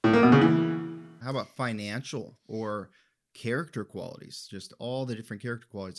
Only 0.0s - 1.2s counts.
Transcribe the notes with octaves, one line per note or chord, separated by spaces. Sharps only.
A2
A#3
B2
C#3
E3